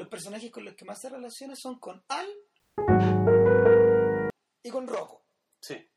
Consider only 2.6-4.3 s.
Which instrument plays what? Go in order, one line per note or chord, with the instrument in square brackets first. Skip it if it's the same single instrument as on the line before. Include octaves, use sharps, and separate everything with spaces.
[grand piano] G#4
G#1 G#2 F#3 F#4
G#4
A#4
B4
A#4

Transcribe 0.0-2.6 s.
Los personajes con los que más se relaciona son con Al